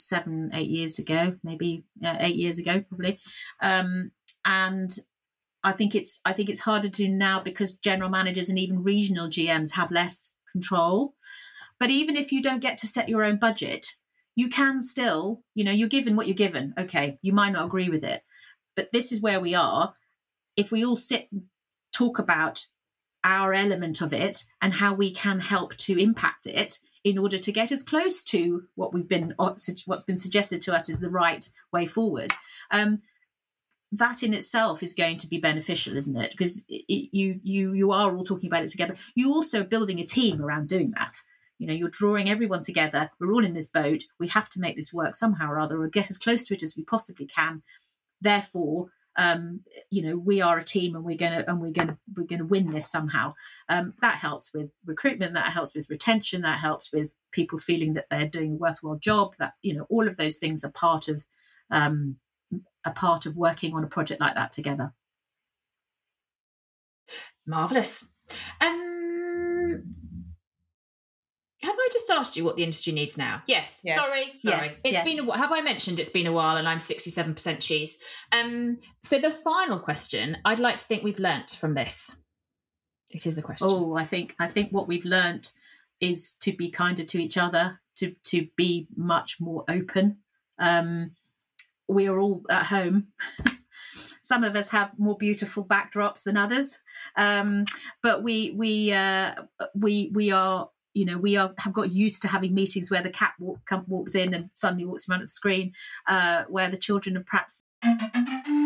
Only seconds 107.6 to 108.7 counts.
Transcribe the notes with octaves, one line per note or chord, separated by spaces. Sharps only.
A#3
A3
B3
C#4
C4
D4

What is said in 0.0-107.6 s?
seven, eight years ago, maybe eight years ago, probably. Um, and I think it's I think it's harder to do now because general managers and even regional GMs have less control. But even if you don't get to set your own budget, you can still, you know, you're given what you're given. Okay, you might not agree with it, but this is where we are. If we all sit talk about our element of it and how we can help to impact it in order to get as close to what we've been what's been suggested to us is the right way forward um, that in itself is going to be beneficial isn't it because it, you you you are all talking about it together You're also building a team around doing that you know you're drawing everyone together. We're all in this boat. We have to make this work somehow or other or get as close to it as we possibly can. Therefore um, you know we are a team and we're gonna and we're gonna we're gonna win this somehow. Um, that helps with recruitment that helps with retention that helps with people feeling that they're doing a worthwhile job that you know all of those things are part of um, a part of working on a project like that together. Marvelous um have I just asked you what the industry needs now? Yes. yes. Sorry. Sorry. Yes. It's yes. been a Have I mentioned it's been a while and I'm 67% cheese? Um, so the final question I'd like to think we've learnt from this. It is a question. Oh, I think I think what we've learnt is to be kinder to each other, to to be much more open. Um, we are all at home. Some of us have more beautiful backdrops than others, um, but we we uh, we we are you know we are have got used to having meetings where the cat walk, come, walks in and suddenly walks front of the screen uh, where the children are perhaps